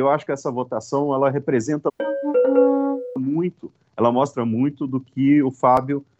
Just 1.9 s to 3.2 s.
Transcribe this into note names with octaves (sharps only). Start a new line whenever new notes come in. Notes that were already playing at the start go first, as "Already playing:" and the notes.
D#4 C#5
D4
B4
C#4 C5
B4